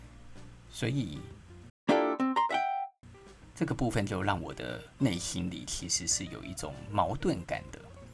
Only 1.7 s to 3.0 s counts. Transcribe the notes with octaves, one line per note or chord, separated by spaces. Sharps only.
A#3 D4 E4 F4 G4 A4
C4
A#5 C6
E5 F#5 G5